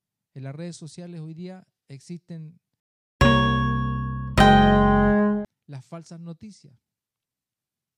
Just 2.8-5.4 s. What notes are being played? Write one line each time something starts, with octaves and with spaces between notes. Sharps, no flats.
C2 A#3 C#5
F#1 G#3 D#5 G5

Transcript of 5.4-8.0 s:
las falsas noticias.